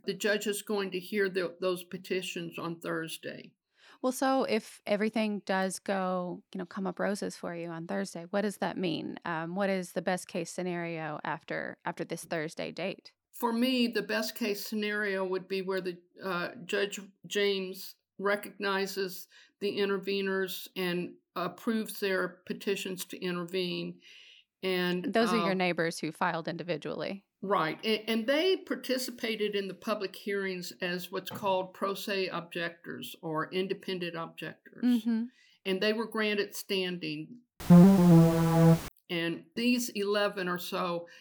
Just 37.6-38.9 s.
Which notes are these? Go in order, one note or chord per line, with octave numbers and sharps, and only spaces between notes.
F3
G3
F3
E3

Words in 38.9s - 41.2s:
And these 11 or so